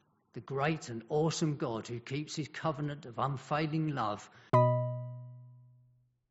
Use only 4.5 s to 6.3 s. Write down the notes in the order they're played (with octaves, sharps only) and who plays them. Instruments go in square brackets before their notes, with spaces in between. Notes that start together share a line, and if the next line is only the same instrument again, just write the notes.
[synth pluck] B2 D#5 B5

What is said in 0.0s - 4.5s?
the great and awesome God who keeps his covenant of unfailing love